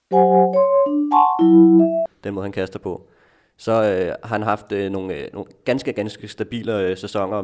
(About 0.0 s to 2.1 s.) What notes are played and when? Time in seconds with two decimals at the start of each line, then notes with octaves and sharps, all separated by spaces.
0.11 F#3 G4 C5 F#5 G#5
0.53 C#5 C6
0.86 D4
1.11 F#5 G#5 A5 C6 C#6
1.39 F#3 E4
1.79 E5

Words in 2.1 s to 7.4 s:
den måde han kaster på. Så øh, har han haft øh, nogle, øh, nogle ganske, ganske stabile øh, sæsoner, og